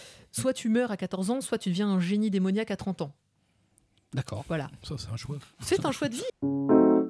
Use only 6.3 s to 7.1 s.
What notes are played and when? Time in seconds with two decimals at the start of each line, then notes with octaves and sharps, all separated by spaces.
6.42 C#3
6.69 F#3 A3 C4 D#4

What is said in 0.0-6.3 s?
soit tu meurs à 14 ans, soit tu deviens un génie démoniaque à 30 ans. D'accord. Voilà. Ça, c'est un choix. C'est un choix de vie.